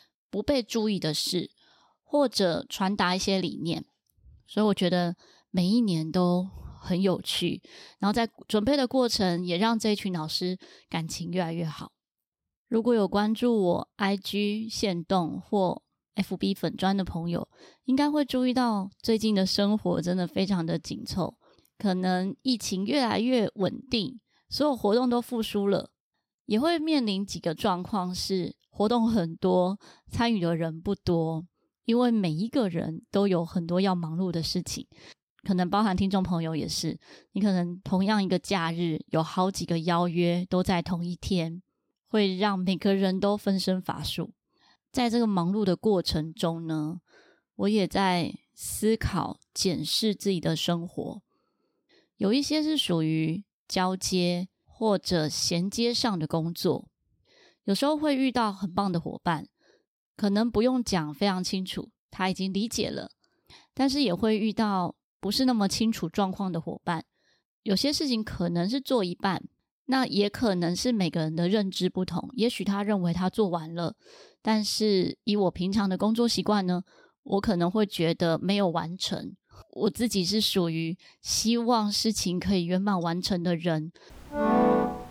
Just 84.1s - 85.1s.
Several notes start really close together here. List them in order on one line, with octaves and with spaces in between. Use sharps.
D4 A3 G3 B3 E3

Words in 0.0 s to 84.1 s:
不被注意的事，或者传达一些理念，所以我觉得每一年都很有趣，然后在准备的过程也让这一群老师感情越来越好。如果有关注我 IG 线动或 FB 粉专的朋友，应该会注意到最近的生活真的非常的紧凑。可能疫情越来越稳定，所有活动都复苏了，也会面临几个状况：是活动很多，参与的人不多，因为每一个人都有很多要忙碌的事情。可能包含听众朋友也是，你可能同样一个假日有好几个邀约都在同一天，会让每个人都分身乏术。在这个忙碌的过程中呢，我也在思考、检视自己的生活，有一些是属于交接或者衔接上的工作，有时候会遇到很棒的伙伴，可能不用讲非常清楚，他已经理解了，但是也会遇到。不是那么清楚状况的伙伴，有些事情可能是做一半，那也可能是每个人的认知不同。也许他认为他做完了，但是以我平常的工作习惯呢，我可能会觉得没有完成。我自己是属于希望事情可以圆满完成的人，